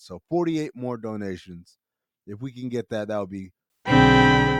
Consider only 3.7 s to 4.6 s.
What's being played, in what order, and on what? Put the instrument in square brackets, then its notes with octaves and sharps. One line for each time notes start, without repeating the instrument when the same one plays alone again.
[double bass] B1 D3 [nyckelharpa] C4 G#4 [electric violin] G5 B5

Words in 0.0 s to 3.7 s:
So 48 more donations. If we can get that, that would be